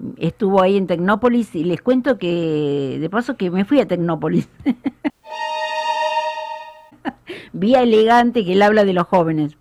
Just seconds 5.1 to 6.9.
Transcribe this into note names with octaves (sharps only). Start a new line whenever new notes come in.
D#5 A5 A#5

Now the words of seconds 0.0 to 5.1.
estuvo ahí en Tecnópolis y les cuento que de paso que me fui a Tecnópolis.